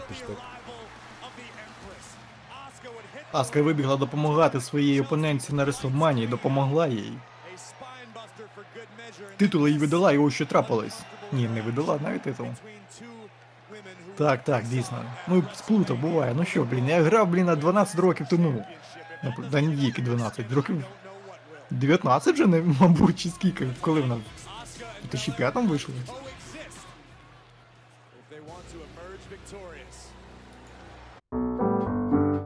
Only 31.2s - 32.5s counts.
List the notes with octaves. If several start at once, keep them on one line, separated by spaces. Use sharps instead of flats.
B1
A2 G3 B3
G1
G2 D3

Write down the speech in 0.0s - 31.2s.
Ти ж так. Аска вибігла допомагати своїй опонентці на Реслманії, допомогла їй. Титули їй видала, і ось що трапилось. Ні, не видала навіть титул. Так, так, дійсно. Ну, сплутав, буває. Ну що, блін, я грав, блін, на 12 років тому. Да не тільки 12, років 19 вже, не, мабуть, чи скільки, коли вона в 2005 вийшла.